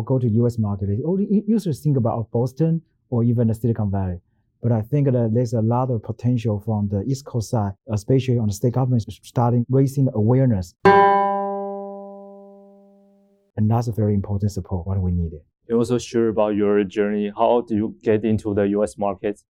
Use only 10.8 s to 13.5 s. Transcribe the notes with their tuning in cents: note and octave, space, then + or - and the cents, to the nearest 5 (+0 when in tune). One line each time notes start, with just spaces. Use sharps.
G3 +25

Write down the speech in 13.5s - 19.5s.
And that's a very important support what we needed. You also sure about your journey. How do you get into the US market?